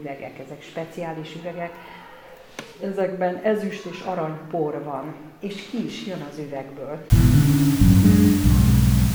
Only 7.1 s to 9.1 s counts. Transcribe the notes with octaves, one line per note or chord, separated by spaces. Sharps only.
G#1 G#2 B2 E3
D3 C#4
A1 G2 F#3 C#4
F#2 F#3 G#3 D4
B1 F2 G#2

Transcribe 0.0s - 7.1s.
üvegek, ezek speciális üvegek, ezekben ezüst és aranypor van, és ki is jön az üvegből,